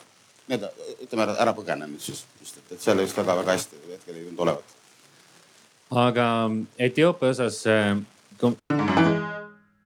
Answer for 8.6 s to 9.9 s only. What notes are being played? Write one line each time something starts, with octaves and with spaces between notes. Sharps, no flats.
D3
G#2
F#2
E3
G#3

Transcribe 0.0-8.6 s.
need ütleme ära, ära põgenenud siis just, et, et seal just väga-väga hästi hetkel ei tundu olevat. aga Etioopia osas